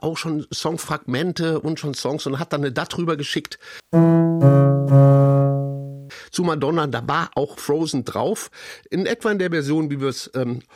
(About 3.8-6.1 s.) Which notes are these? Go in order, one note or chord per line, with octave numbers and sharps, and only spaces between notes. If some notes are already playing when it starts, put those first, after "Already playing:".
E3
C#3
C#3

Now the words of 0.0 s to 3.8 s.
auch schon Songfragmente und schon Songs und hat dann eine DAT rüber geschickt